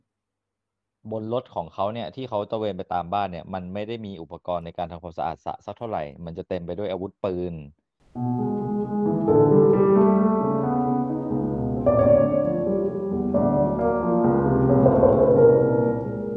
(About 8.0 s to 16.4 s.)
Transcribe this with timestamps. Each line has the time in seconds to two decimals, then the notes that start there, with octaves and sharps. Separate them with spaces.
8.15 B2
8.38 G#3
8.61 G#3
8.84 G#3
9.06 E3
9.28 D3 A4
9.51 G3
9.73 G3
9.95 A3
10.19 A3
10.41 C#3
10.63 B3
10.86 C#3
11.09 D#4
11.30 C#2
11.53 B2
11.76 C4
11.86 D5
11.99 D2 C#5
12.22 D2
12.43 F3
12.67 G3
12.88 G3
13.11 E2
13.34 D2 D5
13.56 F#3
13.79 A#3
14.01 F3
14.24 C#2
14.46 C3
14.69 C#2 C#5
14.86 C5
14.92 A3
15.03 C5
15.14 C#3
15.20 B4
15.36 C2 A#4
15.60 A#2
15.82 A#2
16.04 G#3